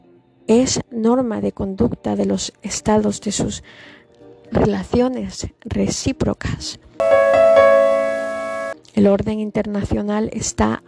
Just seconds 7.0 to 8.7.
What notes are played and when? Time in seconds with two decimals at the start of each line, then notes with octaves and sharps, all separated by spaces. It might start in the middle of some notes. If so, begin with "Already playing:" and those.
Already playing: C#5 E5
7.11 C#5
7.34 E5
7.56 C#5